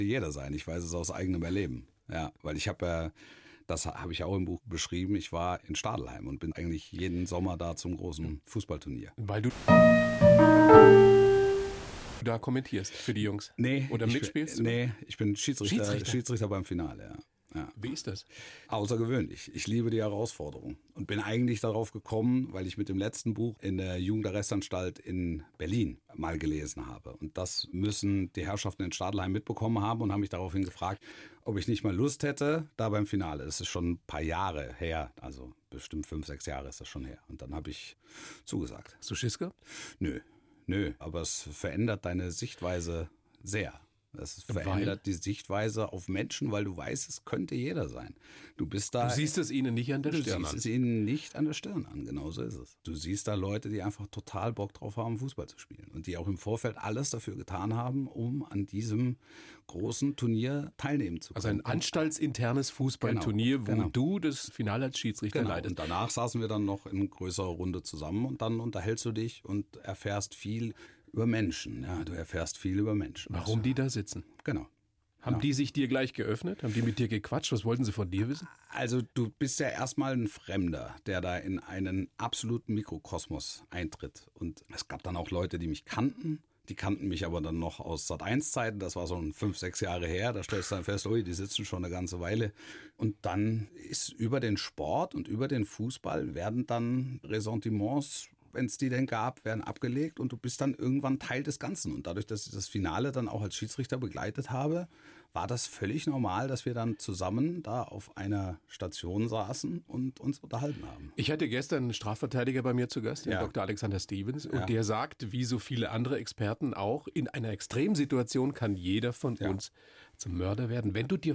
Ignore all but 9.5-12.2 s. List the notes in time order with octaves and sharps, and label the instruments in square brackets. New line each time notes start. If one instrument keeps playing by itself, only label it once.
[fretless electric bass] A#2 F3 A#3 [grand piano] D#5
[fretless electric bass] A#2 F3 A3 [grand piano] D5
[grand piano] D#4
D#4
A4
[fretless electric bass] A#2 A3 D4 [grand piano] G4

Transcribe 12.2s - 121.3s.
da kommentierst für die Jungs. Nee. Oder mitspielst bin, du? Nee, ich bin Schiedsrichter, Schiedsrichter? Schiedsrichter? beim Finale, ja. Ja. Wie ist das? Außergewöhnlich. Ich liebe die Herausforderung und bin eigentlich darauf gekommen, weil ich mit dem letzten Buch in der Jugendarrestanstalt in Berlin mal gelesen habe. Und das müssen die Herrschaften in Stadelheim mitbekommen haben und haben mich daraufhin gefragt, ob ich nicht mal Lust hätte, da beim Finale. Das ist schon ein paar Jahre her, also bestimmt fünf, sechs Jahre ist das schon her. Und dann habe ich zugesagt. Hast du Schiss gehabt? Nö, nö, aber es verändert deine Sichtweise sehr. Es verändert Weil? die Sichtweise auf Menschen, weil du weißt, es könnte jeder sein. Du bist da. Du siehst es ihnen nicht an der Du Stirn siehst an. es ihnen nicht an der Stirn an, genau so ist es. Du siehst da Leute, die einfach total Bock drauf haben, Fußball zu spielen und die auch im Vorfeld alles dafür getan haben, um an diesem großen Turnier teilnehmen zu Also können. ein anstaltsinternes Fußballturnier, wo Genau, genau. du das Finale als Schiedsrichter Genau. leitest. Und danach saßen wir dann noch in größerer Runde zusammen und dann unterhältst du dich und erfährst viel über Menschen. Ja, du erfährst viel über Menschen. Warum die da sitzen? Genau. Haben die sich dir gleich geöffnet? Haben die mit dir gequatscht? Was wollten sie von dir wissen? Also du bist ja erstmal ein Fremder, der da in einen absoluten Mikrokosmos eintritt. Und es gab dann auch Leute, die mich kannten. Die kannten mich aber dann noch aus Sat1-Zeiten. Das war so ein fünf, sechs Jahre her. Da stellst du dann fest, ui, die sitzen schon eine ganze Weile. Und dann ist über den Sport und über den Fußball werden dann Ressentiments wenn es die denn gab, werden abgelegt und du bist dann irgendwann Teil des Ganzen. Und dadurch, dass ich das Finale dann auch als Schiedsrichter begleitet habe, war das völlig normal, dass wir dann zusammen da auf einer Station saßen und uns unterhalten haben. Ich hatte gestern einen Strafverteidiger bei mir zu Gast, den Ja. Dr. Alexander Stevens, und Ja. der sagt, wie so viele andere Experten auch, in einer Extremsituation kann jeder von Ja. uns zum Mörder werden. Wenn du dir